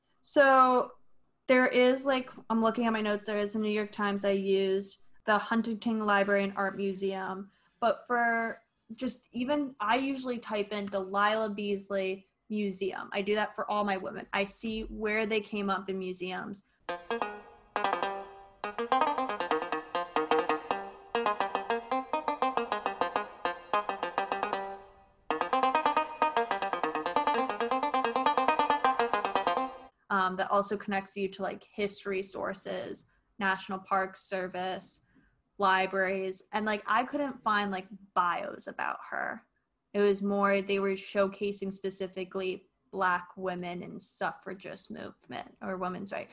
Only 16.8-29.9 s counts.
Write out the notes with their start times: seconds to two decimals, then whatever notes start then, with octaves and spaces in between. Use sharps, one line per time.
16.89 F3
17.10 A#3
17.22 G#3
17.76 G#3
17.84 G3
17.93 F3
18.02 G3
18.64 G#3
18.78 A#3
18.92 C4
19.01 D#4
19.07 D4
19.18 C4
19.29 G#3
19.40 F3
19.51 D#3
19.62 F3
19.72 D#3
19.95 F3
20.16 D#3
20.31 D#3
20.39 F3
20.49 D#3
20.71 G3
21.15 A#3
21.26 G#3
21.40 G3
21.55 G3
21.70 A#3
21.91 C4
22.13 D#4
22.28 D4
22.42 C4
22.57 A#3
22.72 G#3
22.86 G3
23.01 F3
23.16 G#3
23.45 F3
23.73 G#3
23.89 G3
24.03 F3
24.18 G3
24.32 G3
24.43 G#3
24.53 G3
25.30 D#3
25.41 F3
25.53 C4
25.63 C4
25.75 D#4
25.86 D4
25.97 D#4
26.22 D#4
26.37 A#3
26.51 G3
26.62 G3
26.73 F3
26.83 D#3
26.95 D#3
27.06 F3
27.16 D4
27.27 D4
27.34 A#3
27.38 C4
27.49 G#3
27.60 A#3
27.71 C4
27.83 D4
27.94 C4
28.04 A#3
28.16 C4
28.26 D4
28.37 C4
28.48 D#4
28.59 D4
28.70 D4
28.84 C4
28.99 A#3
29.13 G#3
29.25 G3
29.35 G3
29.47 F3
29.57 C4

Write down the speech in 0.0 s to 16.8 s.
So there is like I'm looking at my notes. There is a New York Times I used, the Huntington Library and Art Museum. But for just even I usually type in Delilah Beasley Museum. I do that for all my women. I see where they came up in museums.